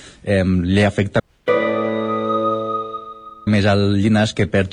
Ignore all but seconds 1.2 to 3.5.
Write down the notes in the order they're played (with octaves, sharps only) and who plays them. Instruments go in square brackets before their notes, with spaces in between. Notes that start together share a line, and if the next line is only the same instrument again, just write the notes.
[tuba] A2 [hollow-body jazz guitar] B4 D5 [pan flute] D#6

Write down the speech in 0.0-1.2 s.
eh, li afecta